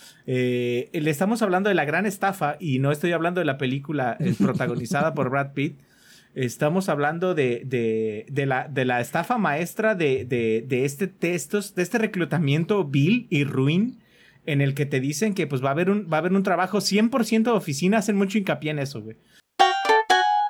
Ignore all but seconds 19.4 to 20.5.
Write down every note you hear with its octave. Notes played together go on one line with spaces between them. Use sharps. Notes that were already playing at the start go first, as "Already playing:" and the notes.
F#4 F5 G5
A4 D5
F#4 F#5 G#5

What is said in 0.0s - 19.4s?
eh, le estamos hablando de la gran estafa y no estoy hablando de la película eh, protagonizada por Brad Pitt. Estamos hablando de, de, de la, de la estafa maestra de, de, de este textos, de este reclutamiento vil y ruin en el que te dicen que pues va a haber un, va a haber un trabajo 100% de oficina, hacen mucho hincapié en eso, güey.